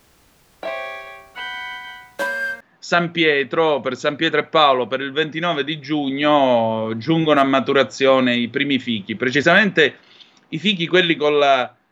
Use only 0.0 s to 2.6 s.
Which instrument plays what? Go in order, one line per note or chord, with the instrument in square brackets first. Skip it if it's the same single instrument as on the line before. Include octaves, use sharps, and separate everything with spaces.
[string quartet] G4 C#5 [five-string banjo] C5 E5 G5
[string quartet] F#5 B5 G6
[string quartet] A#3 [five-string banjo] C#5 B5 [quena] G6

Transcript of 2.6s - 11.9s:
San Pietro, per San Pietro e Paolo, per il 29 di giugno giungono a maturazione i primi fichi, precisamente i fichi quelli con la,